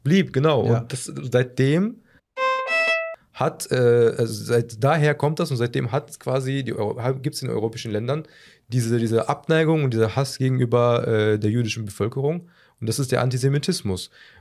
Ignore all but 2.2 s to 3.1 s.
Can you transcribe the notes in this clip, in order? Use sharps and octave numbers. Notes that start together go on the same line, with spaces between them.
C5
E5